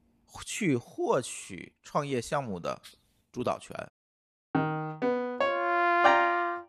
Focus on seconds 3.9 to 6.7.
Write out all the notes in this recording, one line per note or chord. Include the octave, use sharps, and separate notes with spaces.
D#3
B3
F4 C#5
D5 G5 A#5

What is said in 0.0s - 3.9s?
去获取创业项目的主导权，